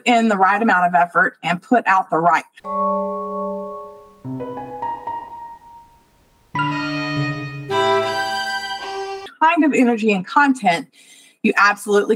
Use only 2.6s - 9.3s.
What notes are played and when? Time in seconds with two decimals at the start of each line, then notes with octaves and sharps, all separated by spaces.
2.64 G3 G#4 C#5 D5 A5 C#6
4.24 C3
4.40 B4
4.57 G#5
4.82 A#5
5.07 A#5
6.55 D3 B5 F6
6.71 D#5
7.16 C#3
7.69 A2 E4 G4 B5
8.04 G5 B5 G6
8.82 G4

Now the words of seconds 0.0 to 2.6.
in the right amount of effort and put out the right